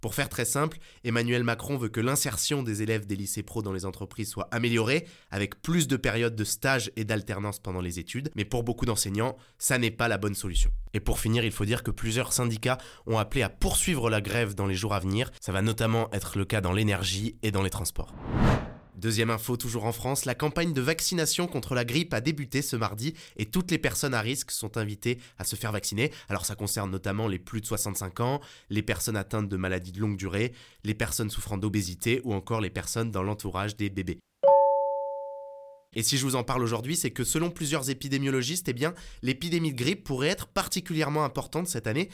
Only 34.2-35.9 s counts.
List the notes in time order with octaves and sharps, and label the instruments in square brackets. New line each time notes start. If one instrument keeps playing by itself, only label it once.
[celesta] C#5 A5